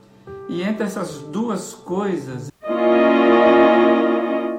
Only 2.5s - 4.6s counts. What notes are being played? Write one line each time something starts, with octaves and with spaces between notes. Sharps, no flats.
A#3 C#4 E4 F4 D5 D#5